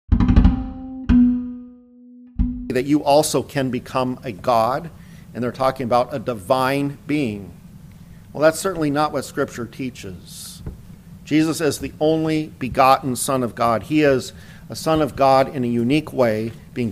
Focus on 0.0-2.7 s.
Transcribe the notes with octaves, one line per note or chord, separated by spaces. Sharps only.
A3
B3
C4
B3
C4
B3
B3